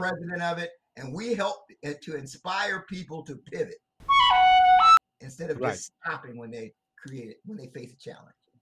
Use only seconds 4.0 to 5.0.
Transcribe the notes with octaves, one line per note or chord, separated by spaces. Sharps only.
C#6
B5
F#5
F#5
E6